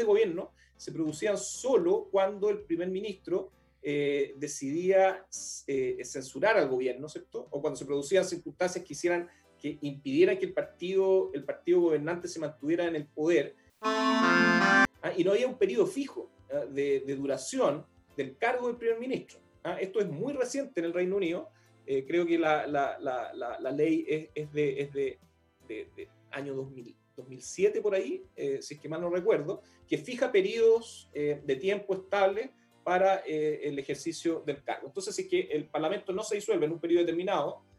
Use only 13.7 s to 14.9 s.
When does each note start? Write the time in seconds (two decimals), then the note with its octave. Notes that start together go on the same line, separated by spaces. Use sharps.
13.84 A3 C4
14.10 A#3
14.22 F3
14.35 A3
14.60 G3 C4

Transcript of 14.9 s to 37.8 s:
¿ah? y no había un periodo fijo ¿ah? de, duración del cargo del primer ministro. ¿ah? Esto es muy reciente en el Reino Unido, eh, creo que la, ley es, de, es de, de, año 2000, 2007 por ahí, si es que mal no recuerdo, que fija periodos de tiempo estables para eh, el ejercicio del cargo. Entonces, si es que el Parlamento no se disuelve en un periodo determinado,